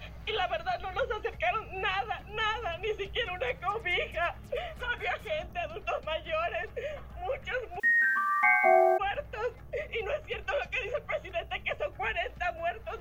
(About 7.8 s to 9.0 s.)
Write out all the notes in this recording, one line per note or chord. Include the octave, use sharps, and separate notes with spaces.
A#6
G6 A6
C#6 D6
F#5 G#5 C#6 G6 C7 C#7
F#4 E5 F#5 G5